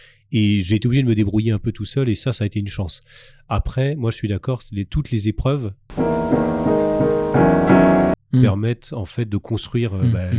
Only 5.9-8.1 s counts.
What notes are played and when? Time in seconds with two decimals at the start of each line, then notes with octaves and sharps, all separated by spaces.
5.97 E2 D#3 A#3 E4
6.31 E2 D#3 A#3 E4
6.65 D#3 G#3 D#4
7.00 D#3 G#3 D#4
7.34 E2 D#3 F#3 C#4 E4
7.67 E2 D#3 F#3 C#4 E4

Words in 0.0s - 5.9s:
Et j'ai été obligé de me débrouiller un peu tout seul et ça, ça a été une chance. Après, moi, je suis d'accord, les, toutes les épreuves